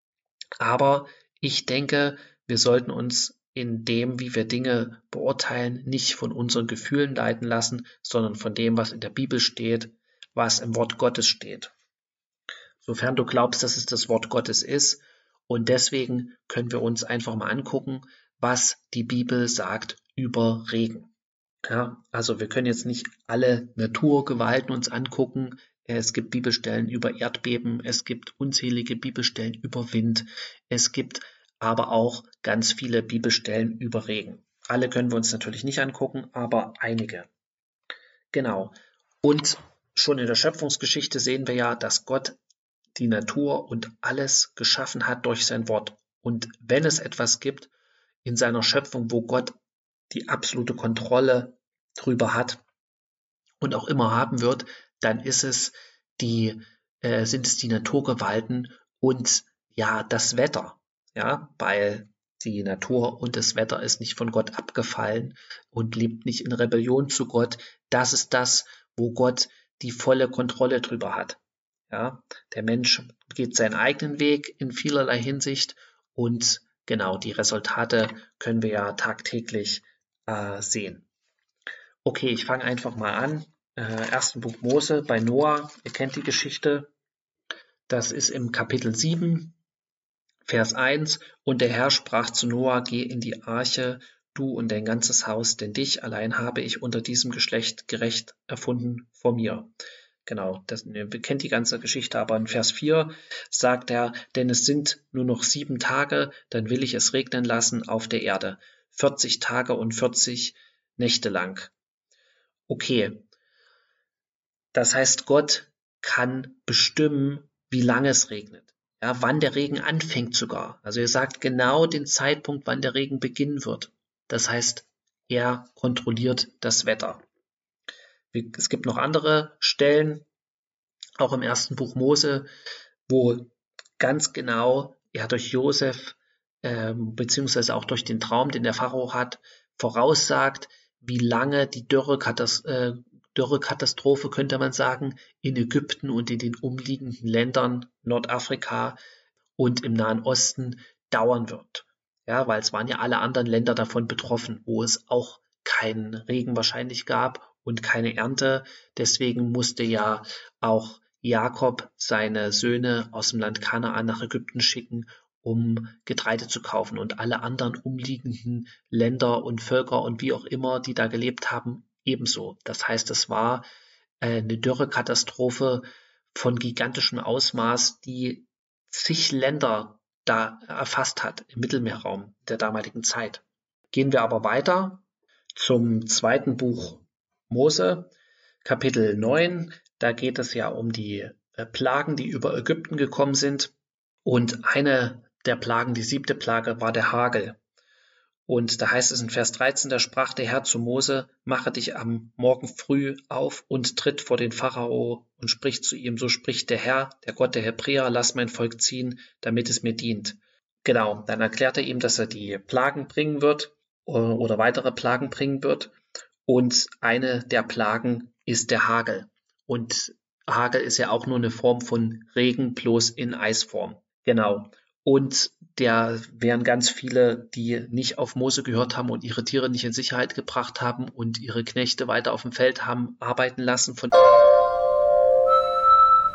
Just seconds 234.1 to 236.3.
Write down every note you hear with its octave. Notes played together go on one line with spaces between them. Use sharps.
C5 D5 F5
E6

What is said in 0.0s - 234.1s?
Aber ich denke, wir sollten uns in dem, wie wir Dinge beurteilen, nicht von unseren Gefühlen leiten lassen, sondern von dem, was in der Bibel steht, was im Wort Gottes steht. Sofern du glaubst, dass es das Wort Gottes ist und deswegen können wir uns einfach mal angucken, was die Bibel sagt über Regen. Ja, also wir können jetzt nicht alle Naturgewalten uns angucken. Es gibt Bibelstellen über Erdbeben, es gibt unzählige Bibelstellen über Wind, es gibt aber auch ganz viele Bibelstellen über Regen. Alle können wir uns natürlich nicht angucken, aber einige. Genau. Und schon in der Schöpfungsgeschichte sehen wir ja, dass Gott die Natur und alles geschaffen hat durch sein Wort. Und wenn es etwas gibt in seiner Schöpfung, wo Gott die absolute Kontrolle drüber hat und auch immer haben wird, dann ist es die, äh, sind es die Naturgewalten und ja, das Wetter. Ja, weil die Natur und das Wetter ist nicht von Gott abgefallen und lebt nicht in Rebellion zu Gott. Das ist das, wo Gott die volle Kontrolle drüber hat. Ja, der Mensch geht seinen eigenen Weg in vielerlei Hinsicht und genau die Resultate können wir ja tagtäglich äh, sehen. Okay, ich fange einfach mal an. Äh, ersten Buch Mose bei Noah. Ihr kennt die Geschichte. Das ist im Kapitel 7, Vers 1. Und der Herr sprach zu Noah, geh in die Arche, du und dein ganzes Haus, denn dich allein habe ich unter diesem Geschlecht gerecht erfunden vor mir. Genau, das, kennt die ganze Geschichte, aber in Vers 4 sagt er, denn es sind nur noch sieben Tage, dann will ich es regnen lassen auf der Erde. 40 Tage und 40 Nächte lang. Okay. Das heißt, Gott kann bestimmen, wie lange es regnet. Ja, wann der Regen anfängt sogar. Also er sagt genau den Zeitpunkt, wann der Regen beginnen wird. Das heißt, er kontrolliert das Wetter. Es gibt noch andere Stellen, auch im ersten Buch Mose, wo ganz genau er durch Josef ähm, beziehungsweise auch durch den Traum, den der Pharao hat, voraussagt, wie lange die Dürrekatas äh, Dürrekatastrophe, könnte man sagen, in Ägypten und in den umliegenden Ländern Nordafrika und im Nahen Osten dauern wird. Ja, weil es waren ja alle anderen Länder davon betroffen, wo es auch keinen Regen wahrscheinlich gab und keine Ernte. Deswegen musste ja auch Jakob seine Söhne aus dem Land Kanaan nach Ägypten schicken, um Getreide zu kaufen und alle anderen umliegenden Länder und Völker und wie auch immer, die da gelebt haben, ebenso. Das heißt, es war äh, eine Dürrekatastrophe von gigantischem Ausmaß, die zig Länder da erfasst hat im Mittelmeerraum der damaligen Zeit. Gehen wir aber weiter zum zweiten Buch Mose, Kapitel 9. Da geht es ja um die äh, Plagen, die über Ägypten gekommen sind. Und eine der Plagen, die siebte Plage, war der Hagel. Und da heißt es in Vers 13, da sprach der Herr zu Mose, mache dich am Morgen früh auf und tritt vor den Pharao und spricht zu ihm, so spricht der Herr, der Gott der Hebräer, lass mein Volk ziehen, damit es mir dient. Genau, dann erklärt er ihm, dass er die Plagen bringen wird oder weitere Plagen bringen wird. Und eine der Plagen ist der Hagel. Und Hagel ist ja auch nur eine Form von Regen bloß in Eisform. Genau. Und der wären ganz viele, die nicht auf Mose gehört haben und ihre Tiere nicht in Sicherheit gebracht haben und ihre Knechte weiter auf dem Feld haben arbeiten lassen von